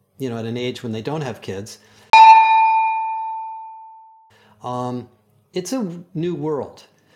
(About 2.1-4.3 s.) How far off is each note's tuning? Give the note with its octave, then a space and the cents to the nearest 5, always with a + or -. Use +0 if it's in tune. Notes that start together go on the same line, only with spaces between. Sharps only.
A5 +15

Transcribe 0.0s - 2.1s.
you know, at an age when they don't have kids,